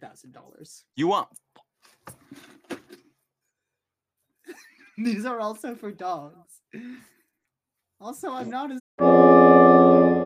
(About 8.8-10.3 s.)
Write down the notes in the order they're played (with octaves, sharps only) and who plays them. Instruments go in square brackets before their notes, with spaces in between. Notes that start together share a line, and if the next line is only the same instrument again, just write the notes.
[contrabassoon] F2 [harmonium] B3 C#4 G#4 [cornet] D5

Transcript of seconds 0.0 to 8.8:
thousand dollars. You want? These are also for dogs. Also, I'm oh. not a